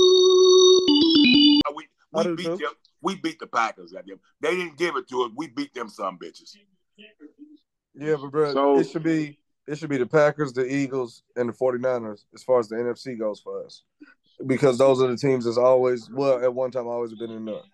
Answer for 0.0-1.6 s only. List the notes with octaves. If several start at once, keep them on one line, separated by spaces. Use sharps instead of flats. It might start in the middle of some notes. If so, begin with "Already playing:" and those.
Already playing: F#4
D4
E4
D4
B3
D4